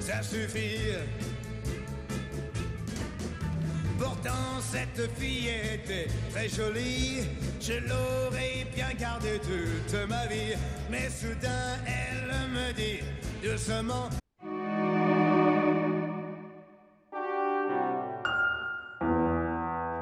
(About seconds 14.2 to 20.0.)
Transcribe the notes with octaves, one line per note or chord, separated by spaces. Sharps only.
E3 G#3 D#4 F#4 D5
D4 F#4 G4
A2 C3 G3 F#4
F6
E2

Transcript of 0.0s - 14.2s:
ça suffit. Pourtant cette fille était très jolie, je l'aurais bien gardée toute ma vie. Mais soudain elle me dit doucement,